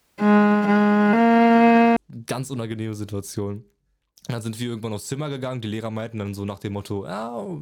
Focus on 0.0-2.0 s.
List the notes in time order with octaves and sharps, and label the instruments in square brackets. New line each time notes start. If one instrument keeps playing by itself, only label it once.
[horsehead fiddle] G#3
G#3
A#3